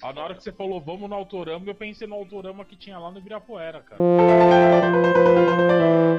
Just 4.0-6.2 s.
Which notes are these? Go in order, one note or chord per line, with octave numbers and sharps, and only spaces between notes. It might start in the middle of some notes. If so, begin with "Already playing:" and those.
Already playing: F3
A4
E5
A5
G5
E5
D5
F3 C5
B4
C5
F3 B4
B4
F4
F3 C5
C5
D5
E3 E5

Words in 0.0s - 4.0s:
Ah, na hora que você falou vamos no Autorama, eu pensei no Autorama que tinha lá no Ibirapuera, cara.